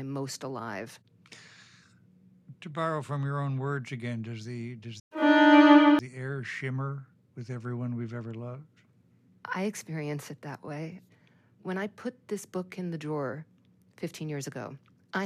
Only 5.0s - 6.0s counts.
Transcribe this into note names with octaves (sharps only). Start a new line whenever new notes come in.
D4 D#4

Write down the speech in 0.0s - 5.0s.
most alive. To borrow from your own words again, does the does